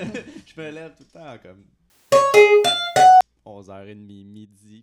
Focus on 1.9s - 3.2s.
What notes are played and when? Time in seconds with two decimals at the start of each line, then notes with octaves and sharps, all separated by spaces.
2.12 C#5
2.34 G#4
2.64 F5
2.96 F#5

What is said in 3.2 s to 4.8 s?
11h30, midi.